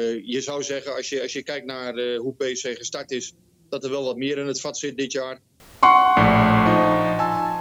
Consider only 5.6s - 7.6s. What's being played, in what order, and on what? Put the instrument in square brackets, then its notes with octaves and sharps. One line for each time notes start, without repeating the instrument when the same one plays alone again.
[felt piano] F#5 C6 C#6
[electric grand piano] A#1 A2 D5
F3 D#4 D#5
G#5 A5 E6